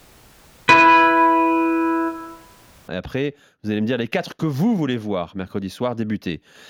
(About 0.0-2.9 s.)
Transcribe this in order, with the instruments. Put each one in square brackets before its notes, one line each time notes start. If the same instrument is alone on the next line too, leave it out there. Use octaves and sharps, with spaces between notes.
[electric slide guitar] E4 B4